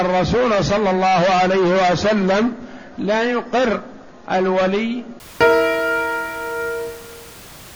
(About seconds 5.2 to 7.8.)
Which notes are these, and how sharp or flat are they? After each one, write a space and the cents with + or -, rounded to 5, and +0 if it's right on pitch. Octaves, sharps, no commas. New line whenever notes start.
E4 -15 A#4 +0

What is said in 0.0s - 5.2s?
الرسول صلى الله عليه وسلم لا يقر الولي